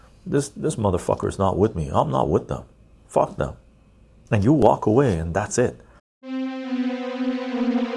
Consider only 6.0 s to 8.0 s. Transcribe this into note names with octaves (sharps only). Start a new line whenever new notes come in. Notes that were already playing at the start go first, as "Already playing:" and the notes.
C4
B3
C4
A#3